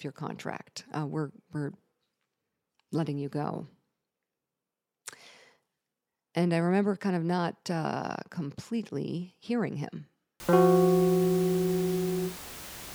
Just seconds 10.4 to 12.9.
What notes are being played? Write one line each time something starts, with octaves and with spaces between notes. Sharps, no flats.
F3 F#4